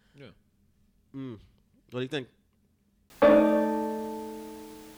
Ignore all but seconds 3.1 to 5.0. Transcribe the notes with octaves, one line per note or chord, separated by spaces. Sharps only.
A3 D#4 D5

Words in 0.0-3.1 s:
Yeah. Mm. What do you think?